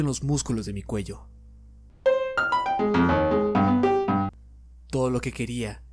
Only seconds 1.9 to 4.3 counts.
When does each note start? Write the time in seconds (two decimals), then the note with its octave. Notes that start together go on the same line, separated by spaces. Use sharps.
2.06 C5
2.37 F6
2.52 B5
2.66 G5
2.79 G#3
2.94 F2
3.09 D#2
3.31 G#3
3.55 G2
3.67 B3
3.83 G4
4.08 G2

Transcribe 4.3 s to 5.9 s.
Todo lo que quería